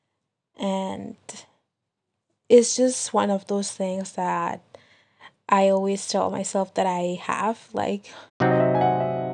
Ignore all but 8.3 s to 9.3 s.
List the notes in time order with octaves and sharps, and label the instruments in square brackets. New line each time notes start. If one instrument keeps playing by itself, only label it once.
[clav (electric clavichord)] C3 F#3 C4 D#4 [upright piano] F#5
[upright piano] D#5
E5
G#5
F#5
E5